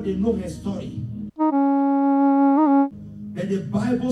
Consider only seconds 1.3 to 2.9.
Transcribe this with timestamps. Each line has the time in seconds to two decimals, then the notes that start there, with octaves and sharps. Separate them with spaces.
1.39 D#4
1.52 C#4
2.58 D#4
2.67 C#4